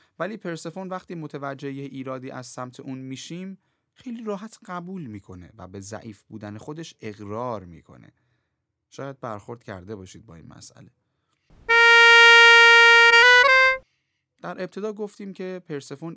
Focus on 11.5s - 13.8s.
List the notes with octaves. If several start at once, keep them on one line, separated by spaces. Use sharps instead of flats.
A#4
A#4
B4
C#5
C5